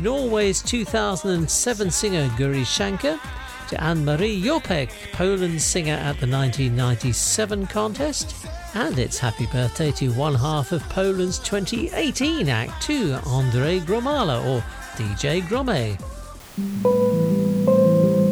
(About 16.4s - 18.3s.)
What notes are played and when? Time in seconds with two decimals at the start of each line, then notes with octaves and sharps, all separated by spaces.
16.57 G3
16.76 A2
16.85 B4
16.94 A2
17.13 E3
17.31 G3
17.49 A2
17.67 A2 C5
17.85 E3
18.03 G3